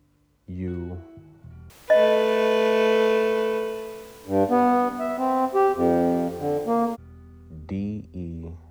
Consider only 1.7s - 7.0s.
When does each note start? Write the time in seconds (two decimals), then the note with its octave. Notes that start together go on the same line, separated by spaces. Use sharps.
1.90 A3 B4 D#5
4.26 G2
4.50 B3
5.00 E5
5.18 C4
5.55 G4
5.75 F2
6.40 D3
6.67 A#3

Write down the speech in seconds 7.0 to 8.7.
D E